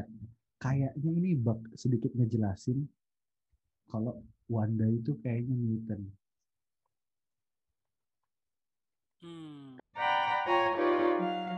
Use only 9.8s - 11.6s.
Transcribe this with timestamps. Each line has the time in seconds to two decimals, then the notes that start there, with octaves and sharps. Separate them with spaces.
9.98 D5 F#5 G5 A#5 B5
10.47 F4 C#5 G5 G#5 A#5
10.76 D#4 F4 G4 B4 C#5 D5
11.18 F#3 F5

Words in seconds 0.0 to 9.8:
kayaknya ini bak sedikit ngejelasin kalau Wanda itu kayaknya mutant Hmm.